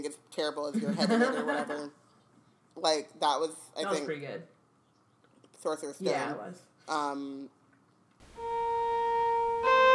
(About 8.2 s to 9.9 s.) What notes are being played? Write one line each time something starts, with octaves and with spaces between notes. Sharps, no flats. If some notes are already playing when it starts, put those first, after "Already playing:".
A#4
C5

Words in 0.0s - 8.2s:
as terrible as your head or whatever. Like that was, I That was think, pretty good. Sorcerer's Stone. Yeah, it was. Um,